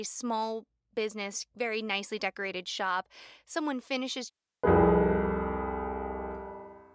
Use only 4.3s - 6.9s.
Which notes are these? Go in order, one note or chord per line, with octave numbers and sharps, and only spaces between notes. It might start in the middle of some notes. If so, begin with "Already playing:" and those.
C2 F2 G#4 B4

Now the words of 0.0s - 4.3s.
small business, very nicely decorated shop. Someone finishes